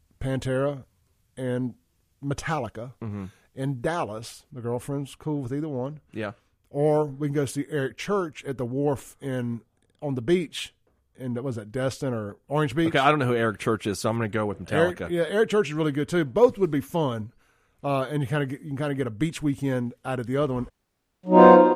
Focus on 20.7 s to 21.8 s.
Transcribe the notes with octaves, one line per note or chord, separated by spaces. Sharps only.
F#3 B3 D#4 F4 C5